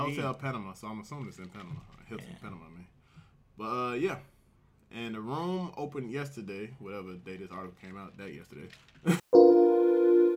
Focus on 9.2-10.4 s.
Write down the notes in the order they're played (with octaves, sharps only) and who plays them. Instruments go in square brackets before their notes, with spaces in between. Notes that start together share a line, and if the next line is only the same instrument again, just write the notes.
[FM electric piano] D4 F4 A#4 B4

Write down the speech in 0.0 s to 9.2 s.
Hotel Panama, so I'm assuming it's in Panama. Hilton, Yeah. Panama, man. But uh, yeah. And the room opened yesterday, whatever day this article came out, that yesterday,